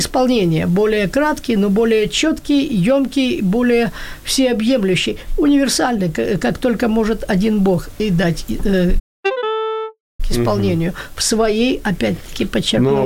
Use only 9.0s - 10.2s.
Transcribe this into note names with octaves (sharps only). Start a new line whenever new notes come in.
G4
C5
B4
A4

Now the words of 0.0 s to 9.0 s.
исполнения, более краткий, но более четкий, емкий, более всеобъемлющий, универсальный, как только может один Бог и дать э,